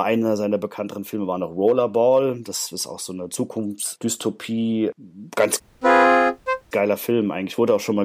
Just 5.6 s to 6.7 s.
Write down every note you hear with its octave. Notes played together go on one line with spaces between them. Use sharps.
C4 F4 G#4 B4
C5